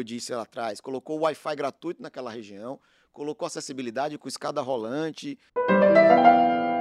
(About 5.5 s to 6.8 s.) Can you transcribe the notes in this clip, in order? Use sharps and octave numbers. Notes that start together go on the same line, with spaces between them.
B4
G3 C5
D5
E3
E5
B3 F5
G5
F5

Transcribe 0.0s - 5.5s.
eu disse lá atrás, colocou Wi-Fi gratuito naquela região, colocou acessibilidade com escada rolante,